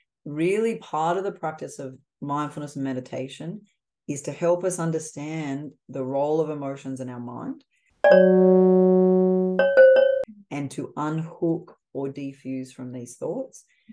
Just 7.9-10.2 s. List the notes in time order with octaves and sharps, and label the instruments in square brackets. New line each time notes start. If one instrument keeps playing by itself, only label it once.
[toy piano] D5
[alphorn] F#3 [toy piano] C#5
[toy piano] C#5
C5
C#5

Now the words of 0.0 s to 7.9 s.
really part of the practice of mindfulness and meditation is to help us understand the role of emotions in our mind